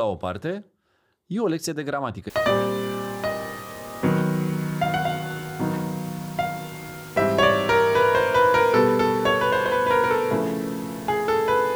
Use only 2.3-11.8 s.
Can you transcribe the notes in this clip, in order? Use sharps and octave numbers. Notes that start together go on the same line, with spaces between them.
D#5
A#2 G3 C4 D5
D#5
D#3 F#3 B3
F5
F#5
F5
D#3 F#3 B3 D#4
F5
G#2 E3 G3 C4 E5
C#5
D5
A#4
B4
C5
B4
A#4
B2 G3 B3 A4
A4
C#5
B4
C5
C5
B4
B4
A#4
A#4
A4
C#3 F3 A3 C#4 E4
G#4
A4
B4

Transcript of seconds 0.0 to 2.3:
o parte, e o lecție de gramatică